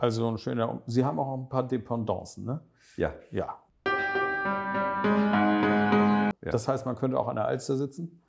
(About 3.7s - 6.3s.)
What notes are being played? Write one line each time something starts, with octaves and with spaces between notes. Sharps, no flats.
G4
G4
G3
G3
G#3
G#2
G#3
G#3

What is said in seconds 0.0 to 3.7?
Also ein schöner. Sie haben auch ein paar Dependancen, ne? Ja. Ja.